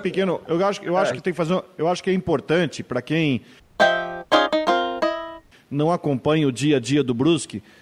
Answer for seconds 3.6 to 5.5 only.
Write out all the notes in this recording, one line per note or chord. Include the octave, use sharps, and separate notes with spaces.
F3 G4 D#5 E5 G5
C#4 D#4 F4 G#4 D5
D#4
C4 F4 A#4
E4 D#5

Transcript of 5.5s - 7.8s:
não acompanha o dia a dia do Brusque